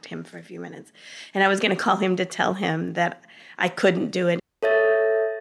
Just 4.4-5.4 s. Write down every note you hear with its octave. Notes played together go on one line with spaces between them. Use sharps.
A4 C#5 E5 A6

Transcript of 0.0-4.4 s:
to him for a few minutes. And I was going to call him to tell him that I couldn't do it